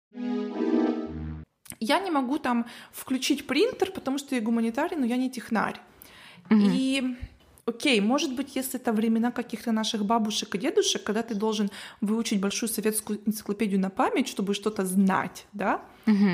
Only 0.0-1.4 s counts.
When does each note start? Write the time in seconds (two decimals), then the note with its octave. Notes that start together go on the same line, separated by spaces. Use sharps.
0.11 G#3 B3 G#4
0.46 A#3 B3 D#4 E4 G4 A4
1.05 D#2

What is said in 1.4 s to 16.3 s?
я не могу там включить принтер, потому что я гуманитарий, но я не технарь. Угу. И Окей, может быть, если это времена каких-то наших бабушек и дедушек, когда ты должен выучить большую советскую энциклопедию на память, чтобы что-то знать, да, угу.